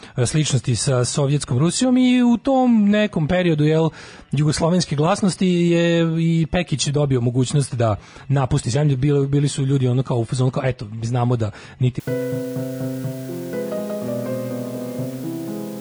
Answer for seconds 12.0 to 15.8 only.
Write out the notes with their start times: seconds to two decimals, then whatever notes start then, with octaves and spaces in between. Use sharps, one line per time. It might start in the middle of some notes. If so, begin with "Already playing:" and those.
12.07 C3 B4
12.32 C3
12.56 C3
12.80 C3
13.04 C3
13.29 F3
13.53 G#3 B4
13.72 D#5
13.78 G#3
13.90 D#5
14.01 B2
14.08 D5
14.26 B2 C5
14.50 B3
14.74 B3
14.98 C3
15.23 E3
15.47 G#3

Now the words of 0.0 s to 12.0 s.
e, sličnosti sa sovjetskom Rusijom i u tom nekom periodu, jel, jugoslovenske glasnosti je i Pekić dobio mogućnost da napusti zemlju, bili, bili su ljudi ono kao u fazonu kao eto, znamo da niti